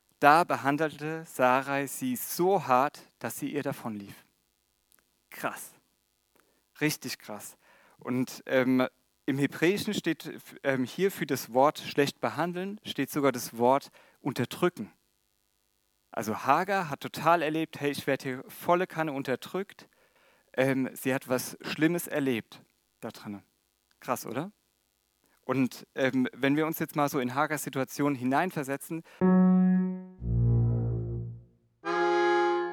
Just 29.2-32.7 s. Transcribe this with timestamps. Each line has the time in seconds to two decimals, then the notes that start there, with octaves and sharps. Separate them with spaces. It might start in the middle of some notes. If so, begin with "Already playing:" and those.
29.21 F#3
30.21 A#1
31.86 F3 G#4 G#5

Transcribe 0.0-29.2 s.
Da behandelte Sarai sie so hart, dass sie ihr davonlief. Krass. Richtig krass. Und ähm, im Hebräischen steht ähm, hier für das Wort schlecht behandeln, steht sogar das Wort unterdrücken. Also Hagar hat total erlebt, hey, ich werde hier volle Kanne unterdrückt. Ähm, sie hat was Schlimmes erlebt da drin. Krass, oder? Und ähm, wenn wir uns jetzt mal so in Hagers Situation hineinversetzen,